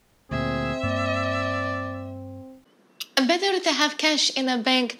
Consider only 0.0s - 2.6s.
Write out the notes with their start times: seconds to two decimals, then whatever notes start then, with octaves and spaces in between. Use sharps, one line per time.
0.31 D2 A#2 C4 G#4 E5
0.83 G2 A#3 D5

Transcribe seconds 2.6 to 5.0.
Better to have cash in a bank